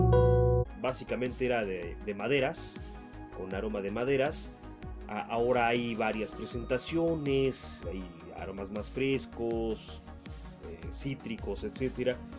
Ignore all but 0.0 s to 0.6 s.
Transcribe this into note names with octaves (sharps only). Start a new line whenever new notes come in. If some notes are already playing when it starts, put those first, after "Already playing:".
Already playing: C2 A#2 F3 F#4
B4